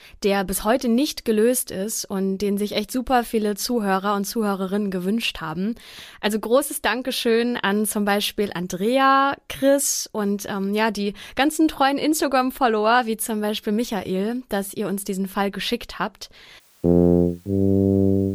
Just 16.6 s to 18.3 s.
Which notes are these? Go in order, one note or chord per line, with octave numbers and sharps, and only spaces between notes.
F2
G2